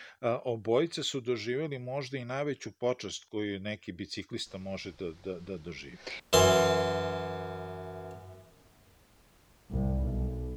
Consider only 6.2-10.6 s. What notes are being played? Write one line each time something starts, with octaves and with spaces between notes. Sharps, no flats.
F#2 E3 C6
C2
B1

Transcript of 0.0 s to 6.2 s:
obojice su doživjeli možda i najveću počast koju neki biciklista može da, da, da doživi.